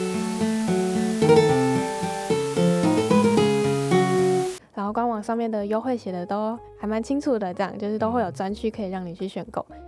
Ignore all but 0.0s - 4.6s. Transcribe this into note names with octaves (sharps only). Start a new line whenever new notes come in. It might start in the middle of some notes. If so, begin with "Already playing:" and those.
Already playing: F#3 A4
A3
A3
F#3
A3
D#3 A4
A#4
A4
C3
G3
G3
C#3 A4
F3 A4
A2 D#4
A4
G#3 B4
A#4
C#3 G#4
C#3
F#3 F#4
C#3